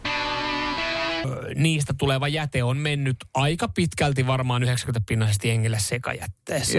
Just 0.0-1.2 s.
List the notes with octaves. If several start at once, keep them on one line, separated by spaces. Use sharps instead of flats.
B2 D4
B2 E4
C#3
E3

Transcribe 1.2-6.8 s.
niistä tuleva jäte on mennyt aika pitkälti varmaan 90-pinnaisesti jengille sekajätteeseen.